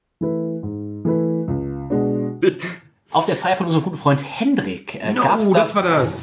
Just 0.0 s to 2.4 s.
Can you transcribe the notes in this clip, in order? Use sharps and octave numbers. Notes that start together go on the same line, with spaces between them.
E3 A3 E4 B4
G#2
E3 A3 E4 B4
C#2
B2 G#3 D4 F#4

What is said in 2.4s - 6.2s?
du. Auf der Feier von unserem guten Freund Hendrik äh, No, gab's das war das.